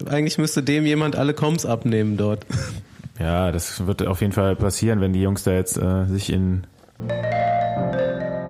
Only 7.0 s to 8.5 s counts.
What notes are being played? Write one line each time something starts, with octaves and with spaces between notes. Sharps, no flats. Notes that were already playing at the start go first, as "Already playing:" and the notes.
Already playing: A#1 A#2 F3 A3
D5
D#5
F5
D5
D#5
D5
C2 C3 F3
C5
D5
D#5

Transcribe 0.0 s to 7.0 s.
Eigentlich müsste dem jemand alle Comms abnehmen dort. Ja, das wird auf jeden Fall passieren, wenn die Jungs da jetzt äh, sich in,